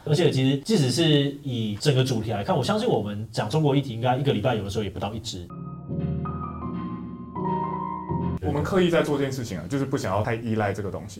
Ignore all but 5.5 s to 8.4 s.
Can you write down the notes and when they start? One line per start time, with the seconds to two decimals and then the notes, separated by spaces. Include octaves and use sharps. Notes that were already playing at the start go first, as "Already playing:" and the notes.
Already playing: D#2 C#3 F3 D#6
5.88 E1 D#2 C#3 F3
6.25 D#6
6.43 D6
6.62 B1 A#2 F3 C6
7.35 D#2 D#3 F#3 B5
7.45 A#5
7.63 C6
7.73 B5
8.09 F1 E2 C3 F3 A#5